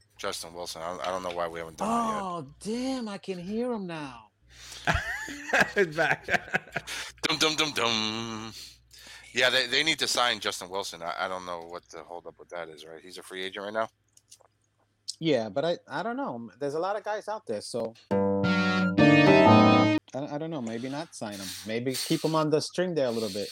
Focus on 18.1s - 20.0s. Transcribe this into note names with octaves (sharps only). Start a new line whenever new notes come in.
G2
F#3 F6
D3 A#3 D4 D#4 D5
F#2 G4 E5 A5
A2 B3 C4 A5